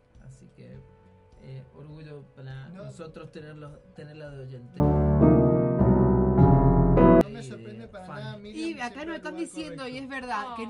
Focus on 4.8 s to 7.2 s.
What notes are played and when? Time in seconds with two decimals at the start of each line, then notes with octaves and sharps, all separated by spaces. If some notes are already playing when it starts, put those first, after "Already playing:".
Already playing: D2 D3 F#3 A3 D4
5.20 C3 F3 A#3 D#4
5.79 C2 B2 F#3
6.37 F1 F2 C#3
6.96 A2 F#3 B3 E4